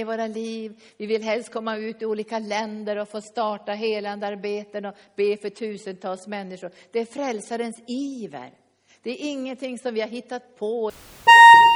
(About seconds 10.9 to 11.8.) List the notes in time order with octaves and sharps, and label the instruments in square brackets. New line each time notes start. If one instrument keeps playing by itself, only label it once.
[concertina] A#5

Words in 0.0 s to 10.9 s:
våra liv, vi vill helst komma ut i olika länder och få starta helande arbeten och be för tusentals människor. Det är frälsarens iver. Det är ingenting som vi har hittat på